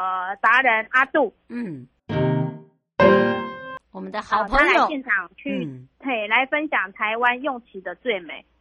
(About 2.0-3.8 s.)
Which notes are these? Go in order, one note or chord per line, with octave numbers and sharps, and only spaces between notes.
C3 D#3 A#3
A#2 G3 A#3 F4 C5